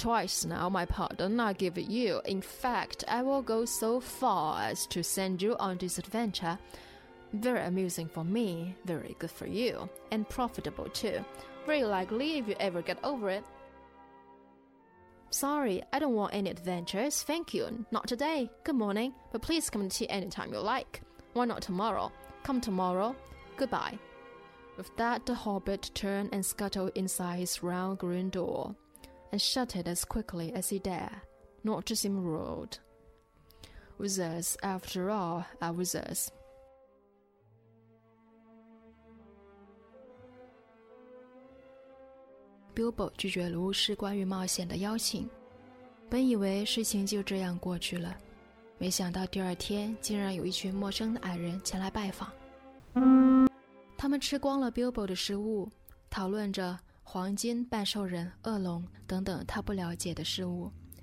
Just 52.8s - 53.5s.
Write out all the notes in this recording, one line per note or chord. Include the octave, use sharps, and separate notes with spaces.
B3
C4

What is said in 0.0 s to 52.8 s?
Twice now, my pardon, I give it you. In fact, I will go so far as to send you on this adventure. Very amusing for me, very good for you, and profitable too. Very likely if you ever get over it. Sorry, I don't want any adventures, thank you. Not today. Good morning, but please come to tea anytime you like. Why not tomorrow? Come tomorrow. Goodbye. With that, the hobbit turned and scuttled inside his round green door, and shut it as quickly as he dared, not to seem rude. Wizards, after all, are wizards. Bilbo 拒绝了巫师关于冒险的邀请。本以为事情就这样过去了，没想到第二天竟然有一群陌生的矮人前来拜访。